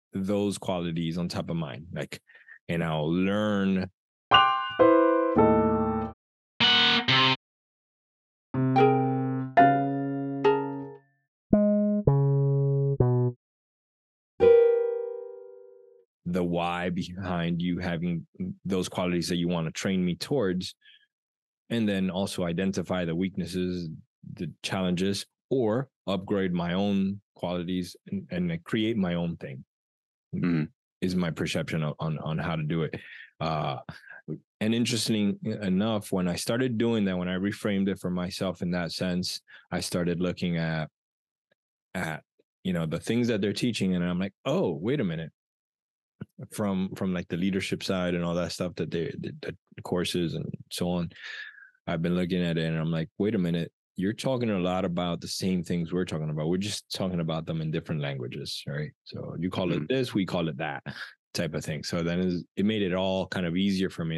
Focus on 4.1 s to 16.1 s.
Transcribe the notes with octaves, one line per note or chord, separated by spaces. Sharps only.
G5 C6 D6 F#6 F7
E4 B4 C5
D#2 A2 A4 D#5
A#3 F#5
C3
C3
G#4 A#4 G5
C#3 B4 F5 A6
G#4 A#4 A5
G#3
C#3
B2
G4 A#4 B4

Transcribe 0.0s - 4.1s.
those qualities on top of mine. Like, and I'll learn